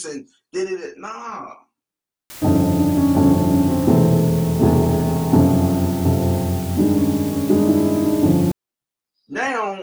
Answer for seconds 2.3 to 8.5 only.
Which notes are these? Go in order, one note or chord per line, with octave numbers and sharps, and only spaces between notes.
G1 F2 C#3 D#4
D#4
D4
C#4
G1 F2 C#3 C#4
C#4
C#4
C4
E1 E2 C3 E3 A3 C4
E1 E2 C3 E3 A3
F#1 F2 C3 F3 C#4
F#1 F2 C3 F3
G2 D#3 G#3 D4
C#4
C#4
G2 D#3 G#3 D4
D#4
E4
D#4
D4
G1 F2 D3 F3 C#4